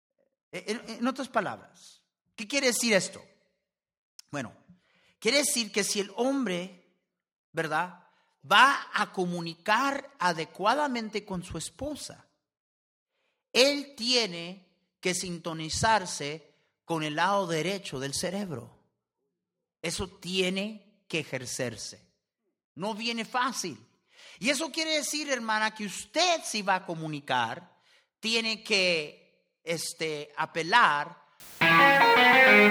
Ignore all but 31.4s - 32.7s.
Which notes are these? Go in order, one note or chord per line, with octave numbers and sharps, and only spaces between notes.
E3
C#4
A#4
B3
C4
G#3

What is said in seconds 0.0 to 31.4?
en otras palabras, ¿qué quiere decir esto? Bueno, quiere decir que si el hombre, ¿verdad? Va a comunicar adecuadamente con su esposa, él tiene que sintonizarse con el lado derecho del cerebro. Eso tiene que ejercerse. No viene fácil. Y eso quiere decir, hermana, que usted si va a comunicar, tiene que este, apelar